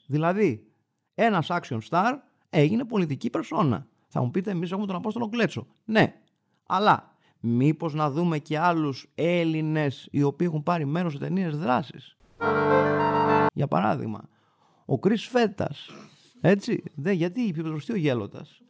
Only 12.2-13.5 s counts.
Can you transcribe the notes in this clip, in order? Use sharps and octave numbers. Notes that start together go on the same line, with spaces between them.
G2 D3 A3 A#4
A#4
C5
D5
A#5
A#5
A5